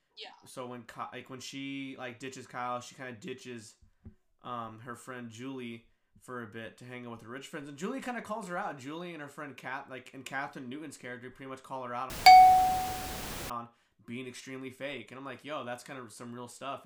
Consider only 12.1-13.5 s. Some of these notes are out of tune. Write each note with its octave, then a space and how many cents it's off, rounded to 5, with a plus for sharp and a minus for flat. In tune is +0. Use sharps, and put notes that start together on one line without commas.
F#5 +10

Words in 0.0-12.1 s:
Yeah. so when like when she like ditches Kyle, she kind of ditches um her friend Julie for a bit to hang out with her rich friends, and Julie kind of calls her out. Julie and her friend Kat, like and Kathryn Newton's character, pretty much call her out